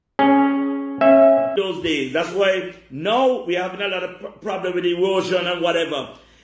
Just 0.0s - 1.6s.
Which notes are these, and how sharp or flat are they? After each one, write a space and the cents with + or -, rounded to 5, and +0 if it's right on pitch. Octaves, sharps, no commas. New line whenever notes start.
C#4 +0 G#4 +0
C#4 -25 E5 +0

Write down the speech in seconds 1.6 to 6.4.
those days, that's why now we have a lot of problem with erosion and whatever.